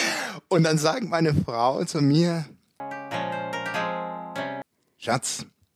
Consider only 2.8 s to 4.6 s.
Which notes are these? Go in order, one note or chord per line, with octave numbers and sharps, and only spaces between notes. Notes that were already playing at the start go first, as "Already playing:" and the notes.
Already playing: C#3 G#3 C#4
G4
A#2 F3 G#3 C#4 A#4
C5
A#4
G4
F3 G#3 C4 G#4
C3 G3 C#4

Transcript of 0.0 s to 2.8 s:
und dann sagt meine Frau zu mir,